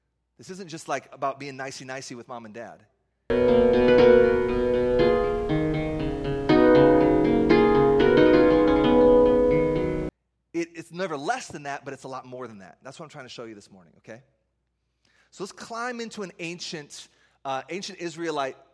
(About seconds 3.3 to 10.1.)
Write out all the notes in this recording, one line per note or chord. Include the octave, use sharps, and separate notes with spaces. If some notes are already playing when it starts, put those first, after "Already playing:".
Already playing: B2 A#4 C#5
A#3
B2
B4
A#3 F#4 A#4
B2
B2
B2
A#3 F4 G#4
A#3
D#3
D#3
C#3
C#3
B3 D#4 F#4
C#3
F#3
A#3
A#3 F4 G#4
C#3
B3 F#4 A#4
D#4 F#4
B3
C#4 F4
G#3 C#4
C#4
C#3
B3
B3
B3
D#3
F#3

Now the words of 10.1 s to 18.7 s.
It, it's never less than that, but it's a lot more than that. That's what I'm trying to show you this morning, okay? So let's climb into an ancient, uh, ancient Israelite